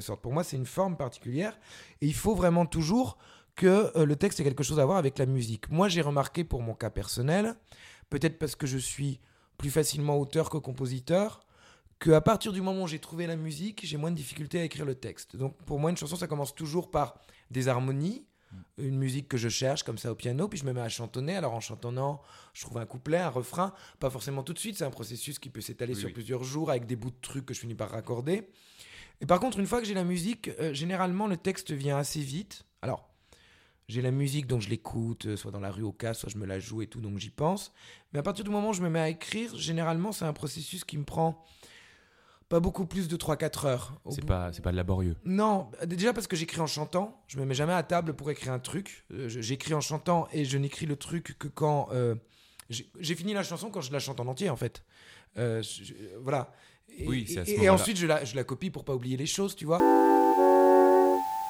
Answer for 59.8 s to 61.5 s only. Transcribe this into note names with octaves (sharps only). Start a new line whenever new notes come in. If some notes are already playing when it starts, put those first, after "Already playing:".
Already playing: C#4 E4 G4 B4 G5 A5
C#4 F#4 A#4 C#5